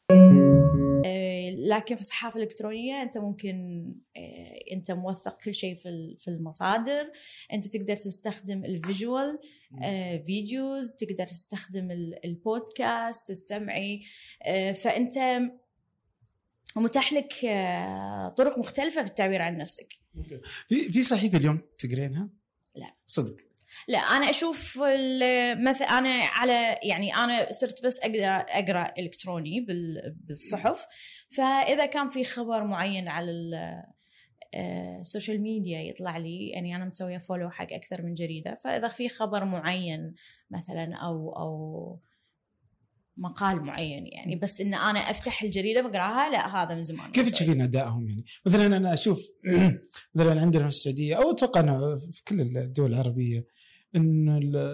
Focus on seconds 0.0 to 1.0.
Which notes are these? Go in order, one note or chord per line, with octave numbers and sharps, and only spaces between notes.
F#3 C#5
C#3
D#2
C#3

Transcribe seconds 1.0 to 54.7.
لكن في الصحافة الإلكترونية أنت ممكن أنت موثق كل شيء في في المصادر. أنت تقدر تستخدم ال visual videos تقدر تستخدم البودكاست السمعي فأنت متاح لك طرق مختلفة في التعبير عن نفسك. في في صحيفة اليوم تقرينها؟ لا. صدق. لا أنا أشوف مثلا أنا على يعني أنا صرت بس أقدر أقرأ إلكتروني بالصحف. فإذا كان في خبر معين على ال social media يطلع لي يعني أنا مسوية follow حق أكثر من جريدة. فإذا في خبر معين مثلا أو أو مقال معين يعني بس إن أنا أفتح الجريدة بقراها لا هذا من زمان. كيف تشوفين أدائهم يعني؟ مثلا أنا أشوف مثلا عندنا في السعودية أو أتوقع في كل الدول العربية إن